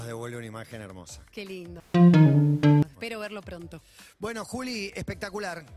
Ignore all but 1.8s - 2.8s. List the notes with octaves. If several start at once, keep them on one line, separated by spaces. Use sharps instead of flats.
F3
D#3
C#3
D3
D3